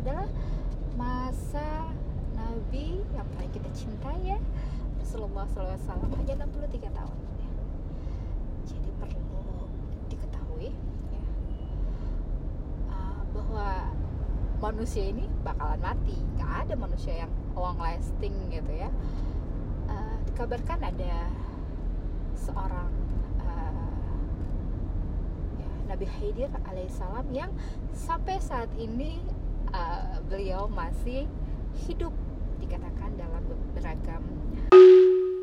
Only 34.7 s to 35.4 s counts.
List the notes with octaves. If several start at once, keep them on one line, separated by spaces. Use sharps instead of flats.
F#4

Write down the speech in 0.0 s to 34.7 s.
adalah masa Nabi yang paling kita cintai ya. Rasulullah SAW hanya 63 tahun ya. jadi perlu diketahui ya, uh, bahwa manusia ini bakalan mati. Nggak ada manusia yang long lasting gitu ya. Uh, dikabarkan ada seorang uh, ya, Nabi Khidir alaihissalam yang sampai saat ini uh, beliau masih hidup dikatakan dalam beragam